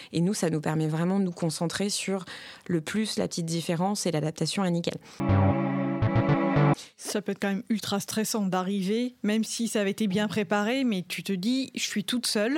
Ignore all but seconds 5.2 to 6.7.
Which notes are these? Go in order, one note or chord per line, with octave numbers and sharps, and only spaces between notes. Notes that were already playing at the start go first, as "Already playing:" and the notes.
Already playing: C#3 G3 C#4 E4
G2
A2 E3 G3 C#4 E4
A#2
D3
D3